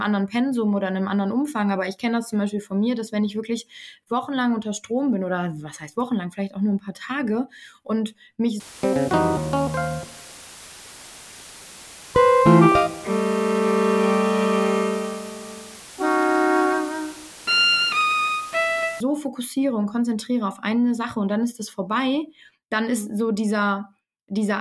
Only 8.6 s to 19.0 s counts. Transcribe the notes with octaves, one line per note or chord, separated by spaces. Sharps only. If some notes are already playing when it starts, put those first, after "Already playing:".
G3 C4
C#3
F2 E3 G3 D#4 F#4
D#2
C#4
C5 F5
B4 C5
E3 A3 F4
G4
D#5 F5
G3 A3 G4 D#5
C#4 D#4 F#4
F6
D#6
E5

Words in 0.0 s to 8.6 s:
anderen Pensum oder in einem anderen Umfang, aber ich kenne das zum Beispiel von mir, dass wenn ich wirklich wochenlang unter Strom bin oder was heißt wochenlang, vielleicht auch nur ein paar Tage und mich